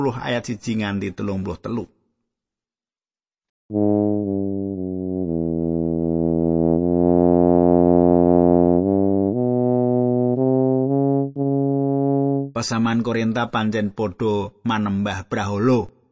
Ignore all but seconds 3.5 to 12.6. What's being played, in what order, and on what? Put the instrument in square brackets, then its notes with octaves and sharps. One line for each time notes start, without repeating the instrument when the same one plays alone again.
[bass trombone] G#2
G2
F#2
E2
F2
G2
B2
C3
C#3
C#3